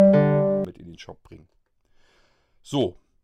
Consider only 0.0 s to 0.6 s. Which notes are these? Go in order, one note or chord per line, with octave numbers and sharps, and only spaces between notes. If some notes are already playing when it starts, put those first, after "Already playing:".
Already playing: G3 D5
D3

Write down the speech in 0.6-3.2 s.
mit in den Shop bringen. So,